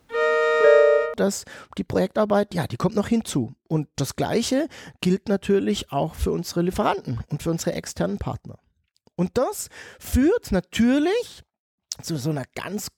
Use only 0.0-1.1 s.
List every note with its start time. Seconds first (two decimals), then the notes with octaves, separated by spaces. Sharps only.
0.11 A#4 D#5
0.61 A4 D5